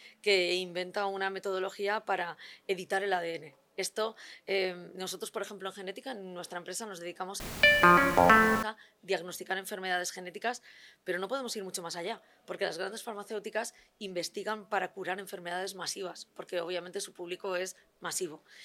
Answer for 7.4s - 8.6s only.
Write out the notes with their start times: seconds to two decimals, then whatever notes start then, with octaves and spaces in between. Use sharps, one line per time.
7.63 D5
7.83 F3
7.97 C#4
8.17 F2
8.30 A3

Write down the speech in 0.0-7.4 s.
que inventa una metodología para editar el ADN esto, eh, nosotros, por ejemplo, en genética, en nuestra empresa nos dedicamos